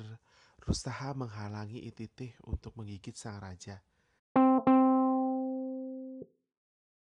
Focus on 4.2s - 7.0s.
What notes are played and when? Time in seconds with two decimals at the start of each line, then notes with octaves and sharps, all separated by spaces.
4.36 C4
4.67 C4